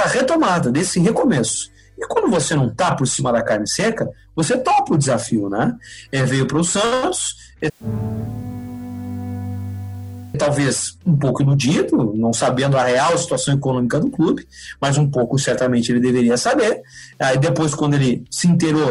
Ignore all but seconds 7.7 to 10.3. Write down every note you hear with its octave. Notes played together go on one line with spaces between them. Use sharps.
A1 F#2 D3 G#3 A3
G2 B3